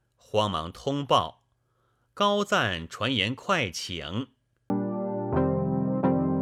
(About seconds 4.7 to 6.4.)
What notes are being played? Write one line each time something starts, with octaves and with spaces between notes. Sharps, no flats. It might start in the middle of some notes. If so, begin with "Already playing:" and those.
Already playing: A#2 G3 D4
F2 C3 D#3 G3 C4
F2 C3 D#3 G3 C4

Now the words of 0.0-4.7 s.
慌忙通报。高赞传言快请。